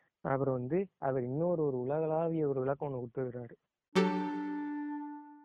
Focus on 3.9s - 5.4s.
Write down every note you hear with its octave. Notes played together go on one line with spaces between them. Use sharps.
F#3 D4 G4 A4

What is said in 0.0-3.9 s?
அப்புறம் வந்து அவர் இன்னொரு ஒரு உலகளாவிய ஒரு விளக்கம் ஒன்று கொடுத்துருக்காரு